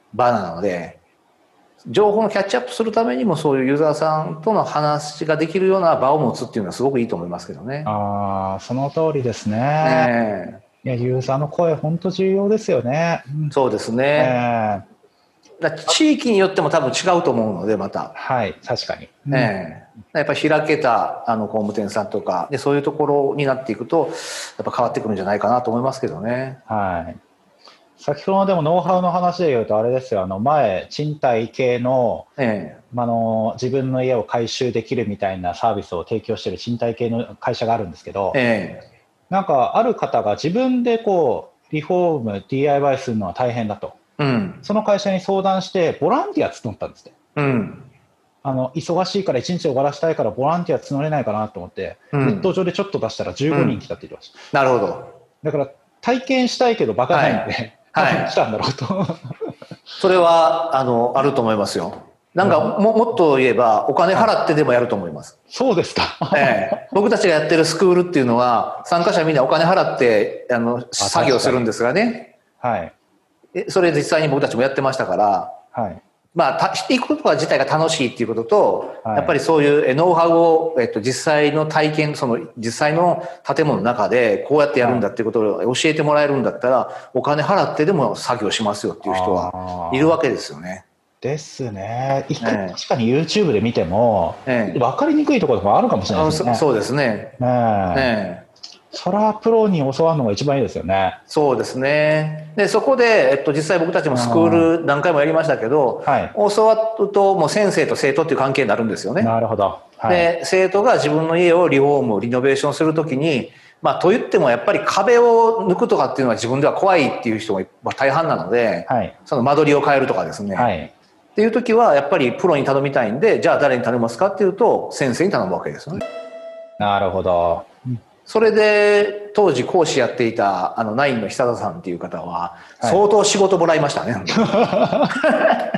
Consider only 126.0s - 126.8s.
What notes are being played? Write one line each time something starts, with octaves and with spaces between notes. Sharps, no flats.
E5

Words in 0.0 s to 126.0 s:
場なので、情報のキャッチアップするためにもそういうユーザーさんとの話ができるような場を持つっていうのはすごくいいと思いますけどね。ああ、その通りですね。ねいや、ユーザーの声、本当重要ですよね。そうですえね。えだ地域によっても多分違うと思うので、また。はい、確かに。うんええやっぱり開けたあの工務店さんとかでそういうところになっていくとやっぱ変わってくるんじゃないかなと思いますけどね。はい。先ほどのでもノウハウの話で言うと、あれですよ、あの前、賃貸系のえまああの自分の家を改修できるみたいなサービスを提供している賃貸系の会社があるんですけどえ、えなんかある方が自分でこうリフォーム、DIY するのは大変だと、えうん。その会社に相談して、ボランティア募ったんですって。うん。あの忙しいから1日終わらせたいからボランティア募れないかなと思って、うんネット上でちょっと出したら15人来たって言ってました。なるほど。だから体験したいけどバカないんで、はい多分来たんだろうと。それはあのあると思いますよ。なんかももっと言えばお金払ってでもやると思います。そうですか。ええ、僕たちがやってるスクールっていうのは参加者みんなお金払ってあの作業するんですがね。はい。えそれ実際に僕たちもやってましたから、はい。まあ、たしていくこと自体が楽しいっていうことと、はいやっぱりそういうえノウハウを、えっと、実際の体験、その実際の建物の中でこうやってやるんだっていうことを教えてもらえるんだったら、お金払ってでも作業しますよっていう人はいるわけですよね。ですね。一ええ回確かに YouTube で見ても、ええ分かりにくいところもあるかもしれないあですね。そそうですね。ねえええそれはプロに教わるのが一番いいですよね。そうですね。で、そこで、えっと、実際僕たちもスクール何回もやりましたけど、はい。教わるともう先生と生徒っていう関係になるんですよね。なるほど。はい。で、生徒が自分の家をリフォーム、リノベーションするときに、まあ、と言ってもやっぱり壁を抜くとかっていうのは自分では怖いっていう人がまあ大半なので、はい。その間取りを変えるとかですね。っはい。ていう時はやっぱりプロに頼みたいんで、じゃあ誰に頼みますかっていうと、先生に頼むわけですよね。